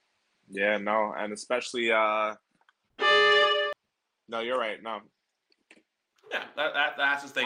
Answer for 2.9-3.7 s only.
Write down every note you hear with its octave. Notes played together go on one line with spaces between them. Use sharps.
G#4 D5